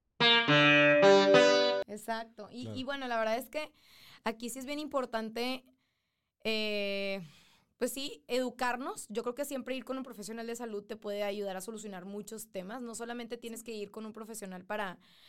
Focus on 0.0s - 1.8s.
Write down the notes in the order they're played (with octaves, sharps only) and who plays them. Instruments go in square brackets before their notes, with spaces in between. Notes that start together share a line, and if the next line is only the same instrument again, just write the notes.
[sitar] A#3
D3
G3
B3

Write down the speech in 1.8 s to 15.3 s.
Exacto. Y, Claro. y bueno, la verdad es que aquí sí es bien importante, eh, pues sí, educarnos. Yo creo que siempre ir con un profesional de salud te puede ayudar a solucionar muchos temas. No solamente tienes que ir con un profesional para,